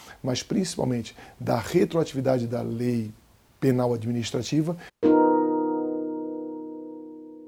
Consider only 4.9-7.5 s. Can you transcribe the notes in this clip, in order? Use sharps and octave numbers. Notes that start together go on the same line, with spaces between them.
B3 D#4 F4 A#4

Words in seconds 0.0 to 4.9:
mas principalmente da retroatividade da lei penal administrativa